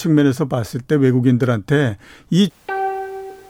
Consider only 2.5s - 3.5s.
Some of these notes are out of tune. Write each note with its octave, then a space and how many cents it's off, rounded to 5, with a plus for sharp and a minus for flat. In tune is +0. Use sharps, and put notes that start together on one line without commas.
G4 -25